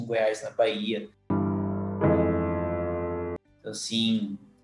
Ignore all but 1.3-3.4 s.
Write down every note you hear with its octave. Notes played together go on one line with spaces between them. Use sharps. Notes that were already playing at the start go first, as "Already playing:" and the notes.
Already playing: G1 G2 E3 G3
F2 E3 G#3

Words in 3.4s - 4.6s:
Então, assim.